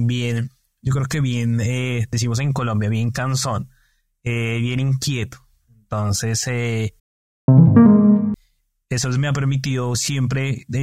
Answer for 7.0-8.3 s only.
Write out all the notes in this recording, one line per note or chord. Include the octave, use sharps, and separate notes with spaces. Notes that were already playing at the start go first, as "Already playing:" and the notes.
C3
E3
G#2
A#3
G#3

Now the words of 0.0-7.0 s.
bien, yo creo que bien, eh, decimos en Colombia, bien cansón, bien inquieto. Entonces,